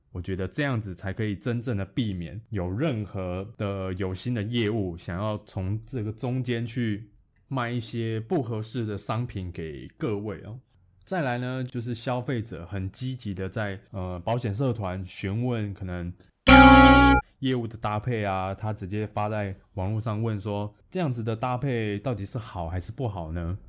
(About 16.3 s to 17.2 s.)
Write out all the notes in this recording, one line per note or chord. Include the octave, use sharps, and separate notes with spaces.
B1 C4 C#4 G#5 F6 D7